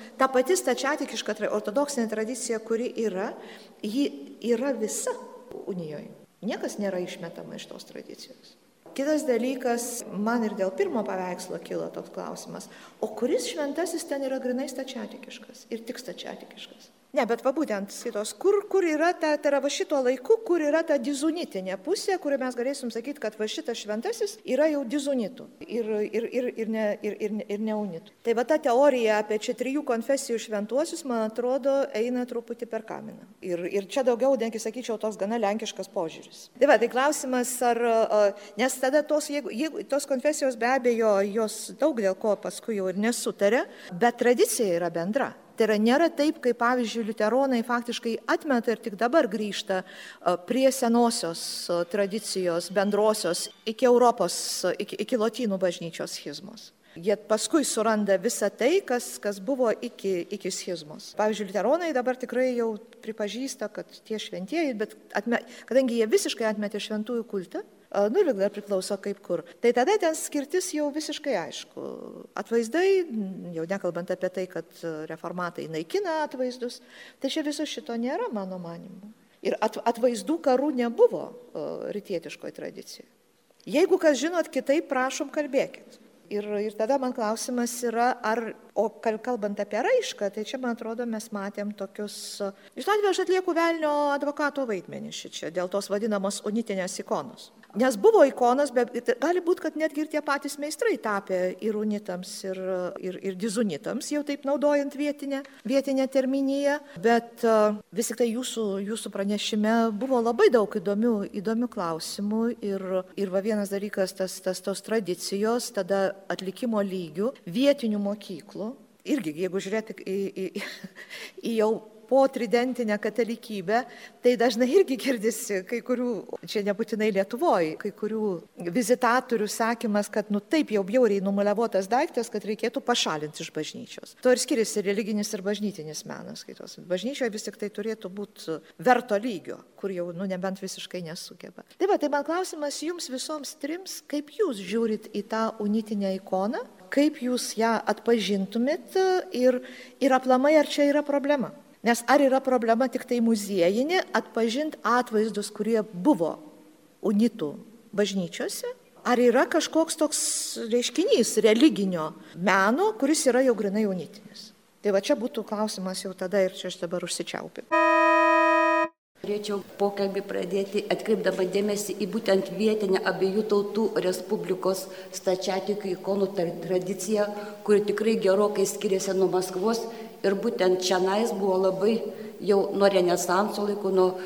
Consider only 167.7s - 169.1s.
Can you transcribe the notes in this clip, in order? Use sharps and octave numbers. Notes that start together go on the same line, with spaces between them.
E4 D#5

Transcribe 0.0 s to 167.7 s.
ta pati stačiatikiška ortodoksinė tradicija, kuri yra, ji yra visa unijoje. Niekas nėra išmetama iš tos tradicijos. Kitas dalykas, man ir dėl pirmo paveikslo kilo toks klausimas, o kuris šventasis ten yra grinai stačiatikiškas ir tik stačiatikiškas? Ne, bet va būtent šitos, kur, kur yra ta, tai yra va šito laiku, kur yra ta dizunitinė pusė, kur mes galėsim sakyti, kad va šitas šventasis yra jau dizunitų ir, ir, ir, ir, ne, ir, ir, ir neunitų. Tai va ta teorija apie čia trijų konfesijų šventuosius, man atrodo, eina truputį per kaminą. Ir, ir čia daugiau, netgi sakyčiau, toks gana lenkiškas požiūris. Tai va, tai klausimas, ar, nes tada tos, jeigu, jeigu, tos konfesijos be abejo, jos daug dėl ko paskui jau ir nesutarė, bet tradicija yra bendra. Tai yra nėra taip, kaip pavyzdžiui, liuteronai faktiškai atmeta ir tik dabar grįžta prie senosios tradicijos, bendrosios, iki Europos, iki, iki lotynų bažnyčios schizmos. Jie paskui suranda visą tai, kas, kas buvo iki, iki schizmos. Pavyzdžiui, liuteronai dabar tikrai jau pripažįsta, kad tie šventieji, bet atme, kadangi jie visiškai atmetė šventųjų kultą, nu ir dar priklauso kaip kur. Tai tada ten skirtis jau visiškai aišku. Atvaizdai, jau nekalbant apie tai, kad reformatai naikina atvaizdus, tai čia viso šito nėra, mano manimu. Ir atvaizdų karų nebuvo rytietiškoje tradicijoje. Jeigu kas žinot kitaip, prašom kalbėkit. ir, ir tada man klausimas yra, ar, o kalbant apie raišką, tai čia, man atrodo, mes matėm tokius, atveju aš atlieku velnio advokato vaidmenį šičia, dėl tos vadinamos unitinės ikonos. Nes buvo ikonos, bet gali būti, kad netgi ir tie patys meistrai tapė ir unitams, ir, ir, ir dizunitams, jau taip naudojant vietinę, vietinę terminiją. Bet uh, vis tik tai jūsų, jūsų pranešime buvo labai daug įdomių, įdomių klausimų. Ir, ir va vienas dalykas, tas, tas tos tradicijos, tada atlikimo lygių, vietinių mokyklų. Irgi, jeigu žiūrėti į, į, į jau po tridentinę katalikybę, tai dažnai irgi girdisi kai kurių, čia nebūtinai Lietuvoje, kai kurių vizitatorių sakymas, kad nu taip jau bjauriai numuliavotas daiktas, kad reikėtų pašalinti iš bažnyčios. To ir skiriasi religinis ir bažnytinis menas, kai tos bažnyčioje vis tik tai turėtų būti verto lygio, kur jau, nu, nebent visiškai nesugeba. Tai va, tai man klausimas jums visoms trims, kaip jūs žiūrit į tą unitinę ikoną, kaip jūs ją atpažintumėt ir, ir aplamai ar čia yra problema. Nes ar yra problema tik tai muziejinė atpažinti atvaizdus, kurie buvo unitų bažnyčiose, ar yra kažkoks toks reiškinys religinio meno, kuris yra jau grinai unitinis. Tai va čia būtų klausimas jau tada ir čia aš dabar užsičiaupiu.